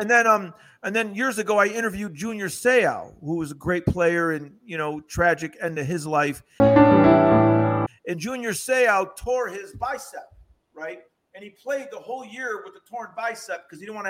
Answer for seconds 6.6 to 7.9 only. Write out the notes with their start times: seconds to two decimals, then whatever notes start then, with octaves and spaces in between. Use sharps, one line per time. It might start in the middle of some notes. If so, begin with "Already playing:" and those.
Already playing: A2 C#4
6.76 D4
6.90 E3 G3
7.04 E4
7.31 A2